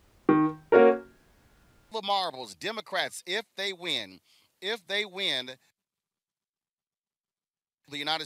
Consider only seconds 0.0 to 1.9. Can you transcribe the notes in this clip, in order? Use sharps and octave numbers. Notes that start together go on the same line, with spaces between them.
D#3
A#3 C#4 F#4 A#4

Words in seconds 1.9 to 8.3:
the marbles. Democrats, if they win, if they win the United